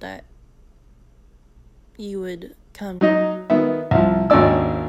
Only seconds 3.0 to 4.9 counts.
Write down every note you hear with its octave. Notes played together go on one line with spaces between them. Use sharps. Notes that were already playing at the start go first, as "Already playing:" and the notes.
F#3 D#4 D#5
D#3 B3 E5
C2 F3
G#1 D#2 C#4 D4 D5 E6